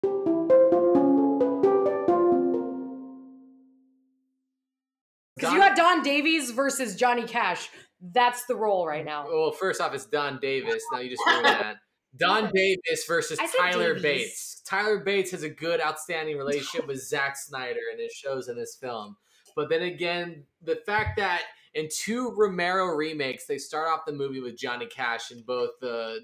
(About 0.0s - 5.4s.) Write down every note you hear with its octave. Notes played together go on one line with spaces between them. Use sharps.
G4
E4
C5
F4
C#4
A4
B4
G4
D5
F4
C4
A#4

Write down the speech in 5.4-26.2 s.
Because you got Don Davies versus Johnny Cash. That's the role right now. Well, first off, it's Don Davis. Now you just ruined that. Don Davis versus Tyler Davies. Bates. Tyler Bates has a good, outstanding relationship with Zack Snyder, and it shows in this film. But then again, the fact that in two Romero remakes, they start off the movie with Johnny Cash in both the